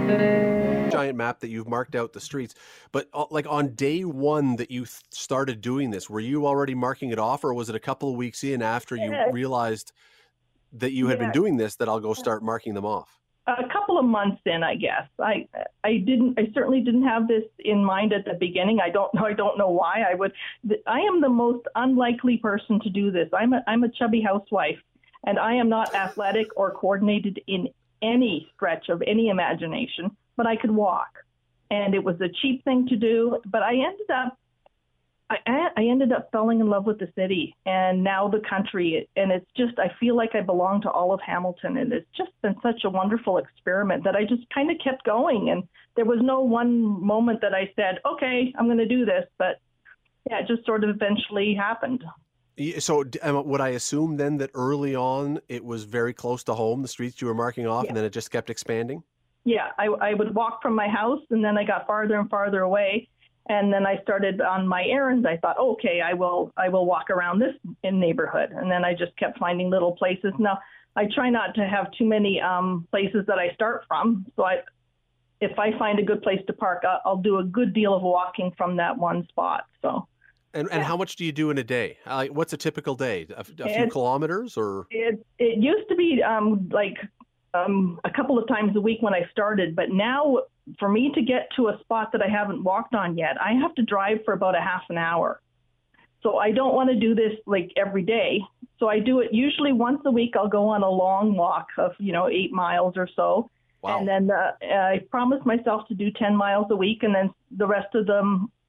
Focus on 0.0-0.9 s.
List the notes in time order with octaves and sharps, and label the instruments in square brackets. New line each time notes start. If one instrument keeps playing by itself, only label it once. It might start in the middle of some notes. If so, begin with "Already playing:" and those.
Already playing: [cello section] C3 D#3 G3 A#3
[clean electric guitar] G#3
G#3
[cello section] D#2 C#3 G3 C#4 F4